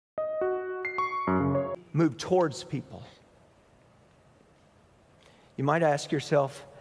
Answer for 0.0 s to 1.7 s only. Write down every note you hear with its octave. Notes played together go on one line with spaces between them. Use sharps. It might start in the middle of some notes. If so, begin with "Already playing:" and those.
D#5
F#4
C7
C#6
F#2
C#3
C#5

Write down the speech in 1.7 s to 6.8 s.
moved towards people. You might ask yourself,